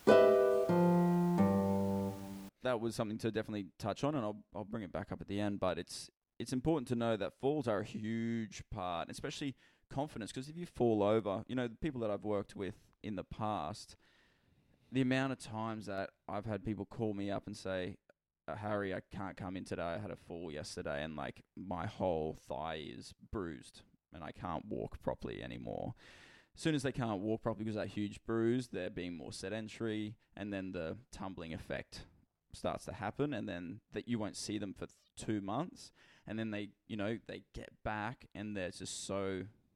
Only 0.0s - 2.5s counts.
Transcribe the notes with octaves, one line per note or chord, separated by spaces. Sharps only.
G4 B4 D#5 E5
F3
G2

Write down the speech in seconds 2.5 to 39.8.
That was something to definitely touch on, and I'll I'll bring it back up at the end. But it's it's important to know that falls are a huge part, especially confidence. Because if you fall over, you know the people that I've worked with in the past, the amount of times that I've had people call me up and say, uh, "Harry, I can't come in today. I had a fall yesterday, and like my whole thigh is bruised, and I can't walk properly anymore." As soon as they can't walk properly because of that huge bruise, they're being more sedentary, and then the tumbling effect starts to happen, and then that you won't see them for two months, and then they, you know, they get back, and they're just so